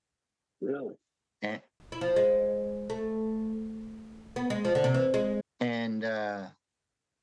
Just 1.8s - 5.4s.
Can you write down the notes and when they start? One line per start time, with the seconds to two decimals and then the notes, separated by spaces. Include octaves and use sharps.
1.92 E4
2.01 F3
2.16 G#3
2.90 A3
4.36 B3
4.50 G#3
4.65 F3
4.75 D3
4.84 C3
4.94 E3
5.14 G#3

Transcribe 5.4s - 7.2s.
and uh,